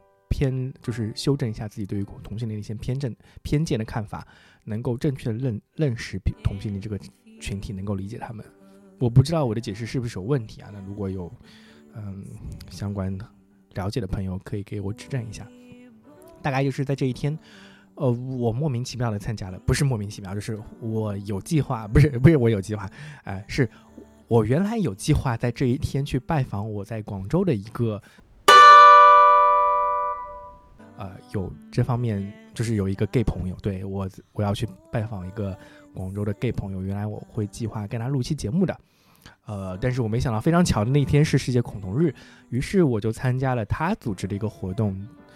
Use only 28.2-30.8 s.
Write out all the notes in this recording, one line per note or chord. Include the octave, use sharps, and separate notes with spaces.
B4 D5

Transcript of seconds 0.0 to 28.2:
偏就是修正一下自己对于同性恋的一些偏正偏见的看法，能够正确的认认识同性恋这个群体，能够理解他们。我不知道我的解释是不是有问题啊？那如果有嗯相关的了解的朋友，可以给我指正一下。大概就是在这一天，呃，我莫名其妙的参加了，不是莫名其妙，就是我有计划，不是不是我有计划，哎、是我原来有计划在这一天去拜访我在广州的一个